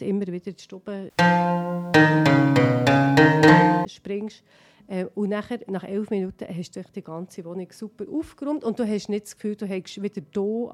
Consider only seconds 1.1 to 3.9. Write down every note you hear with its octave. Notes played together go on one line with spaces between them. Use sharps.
F3
D#3
C#3
B2
C#3
D#3
D#3 F3